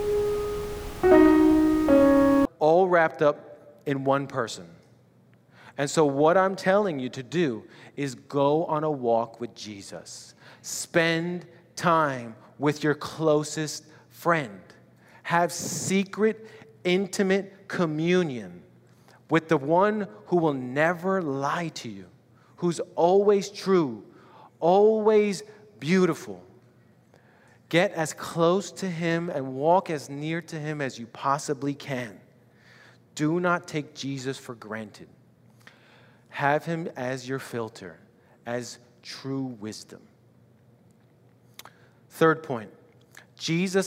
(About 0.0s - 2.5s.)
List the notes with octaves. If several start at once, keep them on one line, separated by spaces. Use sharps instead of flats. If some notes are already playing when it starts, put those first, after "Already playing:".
Already playing: G#4
F#4
D#4
C#4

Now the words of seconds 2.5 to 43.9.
all wrapped up in one person. And so, what I'm telling you to do is go on a walk with Jesus. Spend time with your closest friend. Have secret, intimate communion with the one who will never lie to you, who's always true, always beautiful. Get as close to Him and walk as near to Him as you possibly can. Do not take Jesus for granted. Have Him as your filter, as true wisdom. Third point Jesus